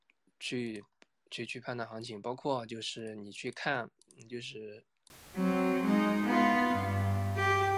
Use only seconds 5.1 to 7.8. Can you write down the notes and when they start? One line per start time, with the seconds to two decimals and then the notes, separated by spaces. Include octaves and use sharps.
5.35 F#3 C4
5.83 G#3 D#4
6.25 B3 F4
6.74 G2
7.36 G4